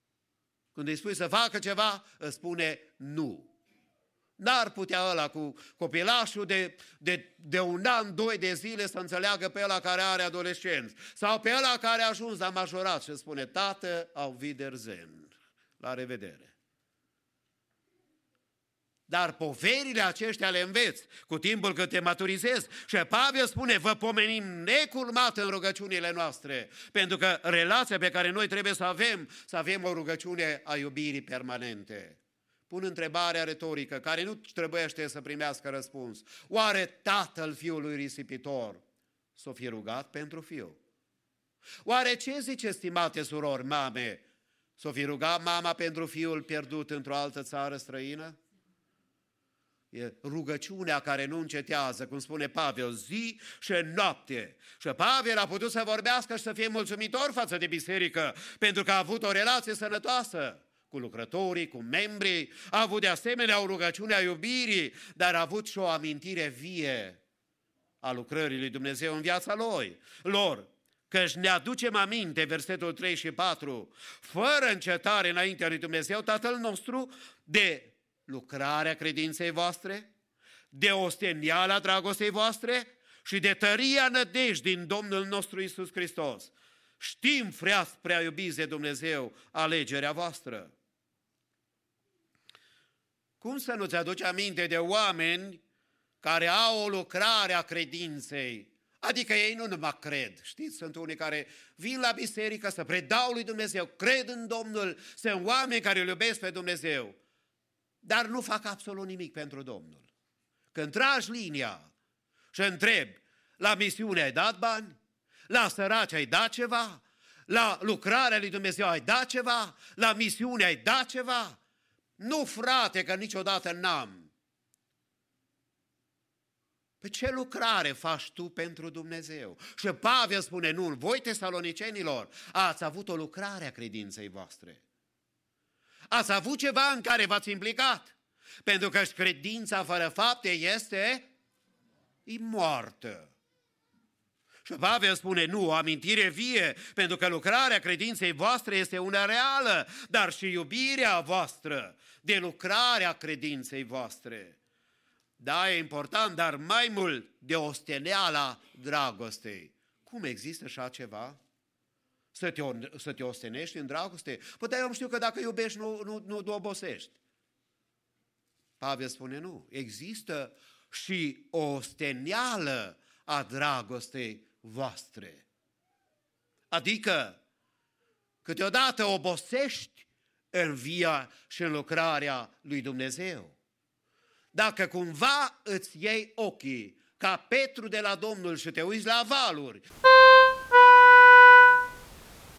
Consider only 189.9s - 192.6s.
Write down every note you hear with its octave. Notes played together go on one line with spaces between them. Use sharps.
C5
B4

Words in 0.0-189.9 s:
Când îi spui să facă ceva, îți spune nu. N-ar putea ăla cu copilașul de, de, de un an, doi de zile să înțeleagă pe ăla care are adolescenți. Sau pe ăla care a ajuns la majorat și spune, tată, au viderzen. La revedere. Dar poverile aceștia le înveți cu timpul când te maturizezi. Și Pavel spune, vă pomenim necurmat în rugăciunile noastre, pentru că relația pe care noi trebuie să avem, să avem o rugăciune a iubirii permanente. Pun întrebarea retorică, care nu trebuiește să primească răspuns. Oare tatăl fiului risipitor s-o fi rugat pentru fiul? Oare ce zice, stimate surori, mame? S-o fi rugat mama pentru fiul pierdut într-o altă țară străină? E rugăciunea care nu încetează, cum spune Pavel, zi și noapte. Și Pavel a putut să vorbească și să fie mulțumitor față de biserică, pentru că a avut o relație sănătoasă cu lucrătorii, cu membrii, a avut de asemenea o rugăciune a iubirii, dar a avut și o amintire vie a lucrării lui Dumnezeu în viața lui, lor. Căci ne aducem aminte, versetul 3 și 4, fără încetare înaintea lui Dumnezeu, Tatăl nostru, de lucrarea credinței voastre, de osteniala dragostei voastre și de tăria nădejde din Domnul nostru Isus Hristos. Știm, freați prea iubiți de Dumnezeu, alegerea voastră. Cum să nu-ți aduci aminte de oameni care au o lucrare a credinței? Adică ei nu numai cred. Știți, sunt unii care vin la biserică să predau lui Dumnezeu, cred în Domnul, sunt oameni care îl iubesc pe Dumnezeu dar nu fac absolut nimic pentru Domnul. Când tragi linia și întrebi, la misiune ai dat bani? La săraci ai dat ceva? La lucrarea lui Dumnezeu ai dat ceva? La misiune ai dat ceva? Nu, frate, că niciodată n-am. Pe ce lucrare faci tu pentru Dumnezeu? Și Pavel spune, nu, voi tesalonicenilor, ați avut o lucrare a credinței voastre. Ați avut ceva în care v-ați implicat. Pentru că credința fără fapte este moartă. Și Pavel spune, nu, o amintire vie, pentru că lucrarea credinței voastre este una reală, dar și iubirea voastră de lucrarea credinței voastre. Da, e important, dar mai mult de osteneala dragostei. Cum există așa ceva? Să te, să te ostenești în dragoste? Păi dar eu știu că dacă iubești nu, nu, nu, nu obosești. Pavel spune nu. Există și o osteneală a dragostei voastre. Adică, câteodată obosești în via și în lucrarea lui Dumnezeu. Dacă cumva îți iei ochii ca Petru de la Domnul și te uiți la valuri